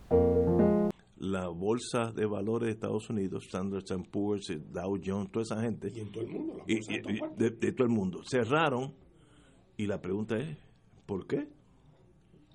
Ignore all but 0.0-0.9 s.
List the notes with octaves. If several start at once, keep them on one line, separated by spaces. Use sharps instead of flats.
F2 A#3
A#3
F3
G#3